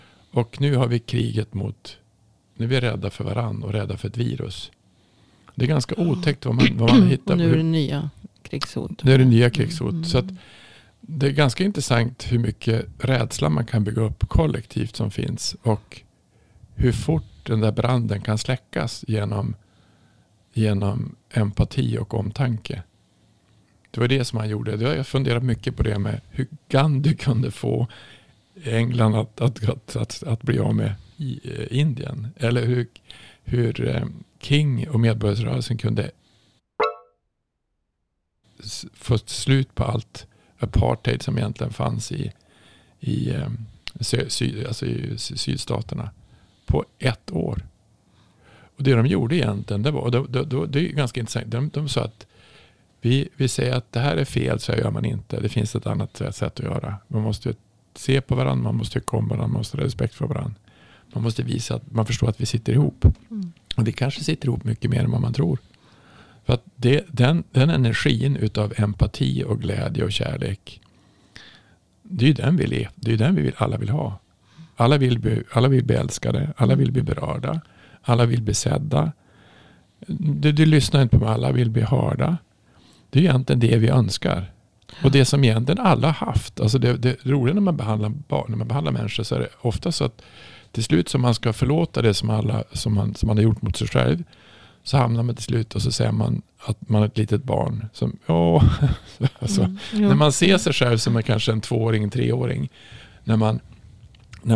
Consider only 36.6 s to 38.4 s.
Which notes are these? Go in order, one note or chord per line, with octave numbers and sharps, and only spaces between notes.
A4 B4 D5 F5 C#6 E6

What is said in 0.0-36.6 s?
Och nu har vi kriget mot... Nu är vi rädda för varann och rädda för ett virus. Det är ganska otäckt vad man, vad man hittar. och nu är det nya krigshot. nu är det nya krigshot. Mm. Så att det är ganska intressant hur mycket rädsla man kan bygga upp kollektivt som finns. Och hur fort den där branden kan släckas genom genom empati och omtanke. Det var det som han gjorde. Jag har funderat mycket på det med hur Gandhi kunde få England att, att, att, att, att bli av med eh, Indien. Eller hur, hur eh, King och medborgarrörelsen kunde